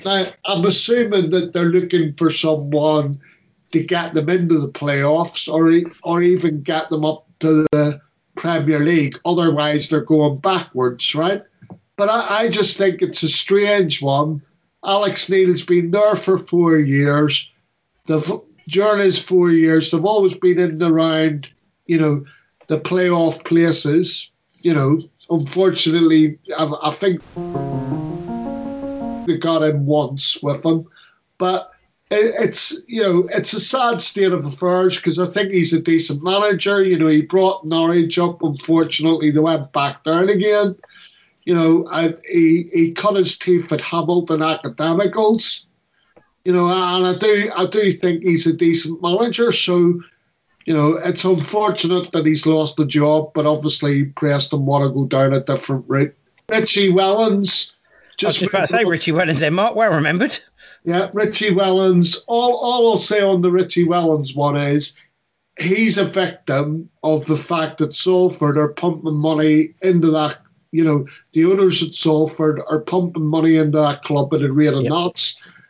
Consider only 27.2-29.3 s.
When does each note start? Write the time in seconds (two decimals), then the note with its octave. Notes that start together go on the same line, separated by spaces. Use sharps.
27.36 F3
27.54 C#3
27.72 C3
27.91 D#3
28.09 F3
28.28 A#3
28.45 C#4
28.65 C#4
28.82 C#4
29.00 A#3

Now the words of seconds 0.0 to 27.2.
Now, I'm assuming that they're looking for someone to get them into the playoffs or or even get them up to the Premier League. Otherwise, they're going backwards, right? But I, I just think it's a strange one. Alex Neil's been there for four years. During his four years, they've always been in the round, you know, the playoff places. You know, unfortunately, I, I think